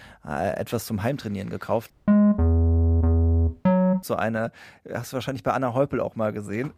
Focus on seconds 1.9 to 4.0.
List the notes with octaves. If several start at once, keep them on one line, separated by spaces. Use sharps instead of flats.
G#3
E2
E2
F#3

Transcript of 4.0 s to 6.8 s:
So eine, hast du wahrscheinlich bei Anna Heupel auch mal gesehen.